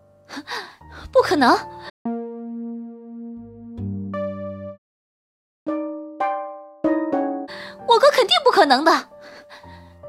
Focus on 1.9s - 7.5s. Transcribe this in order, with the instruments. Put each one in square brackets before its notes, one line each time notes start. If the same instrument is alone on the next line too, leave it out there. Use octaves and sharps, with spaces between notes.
[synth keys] A#3
[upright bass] G#1
G2
[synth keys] D5
[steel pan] D#4 D5
D5 G5 C6
D#4 E4 C#5 D#5
C#4 G#4 C#5 F#5 G5